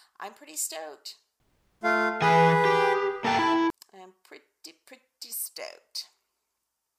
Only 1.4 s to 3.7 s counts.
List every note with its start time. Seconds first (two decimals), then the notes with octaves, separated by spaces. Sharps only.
1.84 A3 F4 F5
2.22 E3 G#4 B4 G#5
2.65 G4
3.24 A#3 A4 G5 A5
3.39 E4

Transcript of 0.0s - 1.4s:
I'm pretty stoked.